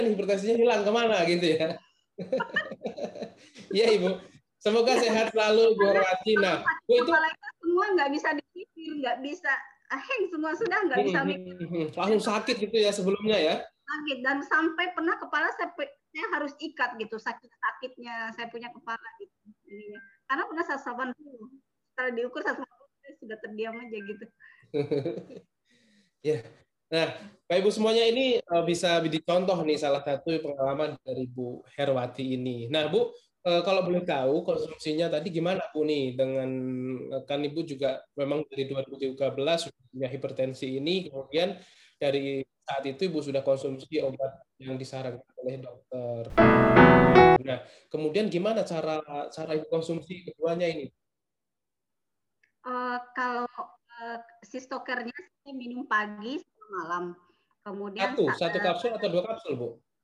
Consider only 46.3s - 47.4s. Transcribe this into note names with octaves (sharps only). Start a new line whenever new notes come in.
C2 B2 A3 E4
E2 C3 F#3 B3
E3 F#4